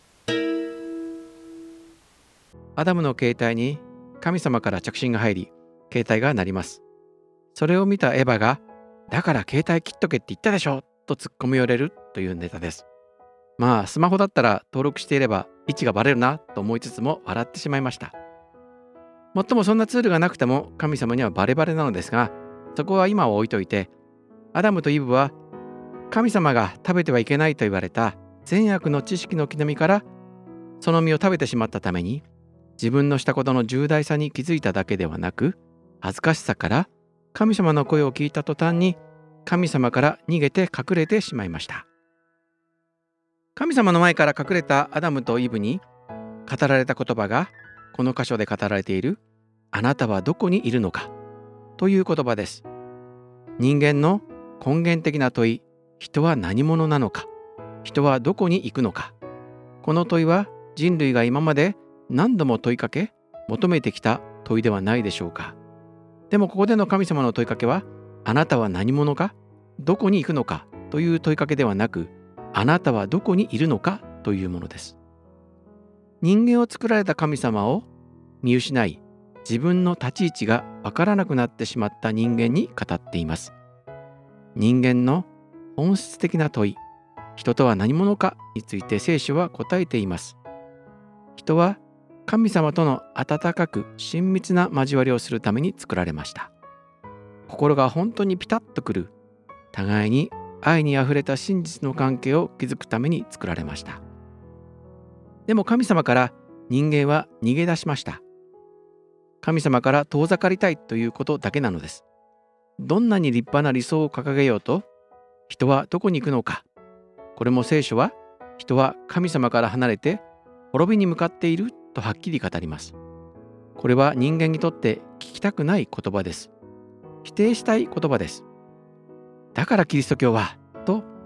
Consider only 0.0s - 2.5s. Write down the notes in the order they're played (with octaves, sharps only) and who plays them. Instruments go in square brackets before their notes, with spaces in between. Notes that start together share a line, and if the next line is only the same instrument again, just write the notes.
[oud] E4 A#4